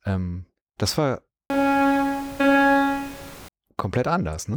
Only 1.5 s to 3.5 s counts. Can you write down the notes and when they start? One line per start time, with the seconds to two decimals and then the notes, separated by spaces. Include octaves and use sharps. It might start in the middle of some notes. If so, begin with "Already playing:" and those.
Already playing: C#4
2.40 C#4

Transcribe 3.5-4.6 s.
komplett anders, ne?